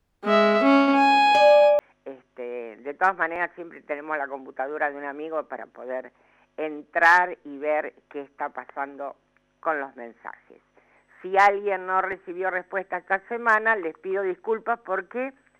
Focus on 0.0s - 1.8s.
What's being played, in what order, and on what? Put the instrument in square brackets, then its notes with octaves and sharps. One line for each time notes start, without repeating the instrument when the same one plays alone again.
[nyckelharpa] G#3 E5
C#4
G#5
[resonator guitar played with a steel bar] D5